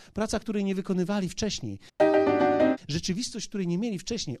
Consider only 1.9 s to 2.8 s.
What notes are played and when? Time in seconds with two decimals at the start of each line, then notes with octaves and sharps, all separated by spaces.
2.00 D#4 G4
2.14 D#4 G4
2.26 D4 F#4
2.40 D4 F#4
2.60 C4 D#4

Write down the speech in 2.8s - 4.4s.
Rzeczywistość, której nie mieli wcześniej.